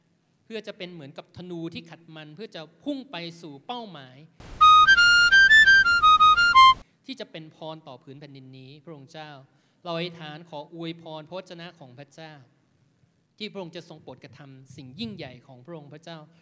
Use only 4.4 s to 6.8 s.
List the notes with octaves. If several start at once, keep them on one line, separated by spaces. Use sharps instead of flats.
D#6
G6
F6
G6
A6
G6
F6
D#6
D#6
F6
C6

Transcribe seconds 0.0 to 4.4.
เพื่อจะเป็นเหมือนกับธนูที่ขัดมัน เพื่อจะพุ่งไปสู่เป้าหมาย